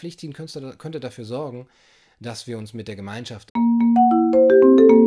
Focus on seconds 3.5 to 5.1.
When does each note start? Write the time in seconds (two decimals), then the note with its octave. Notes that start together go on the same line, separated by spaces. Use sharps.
3.55 A#3
3.80 A#3
3.96 F#5
4.11 E4
4.33 C5
4.50 G4
4.62 C4
4.78 A4
4.90 A#3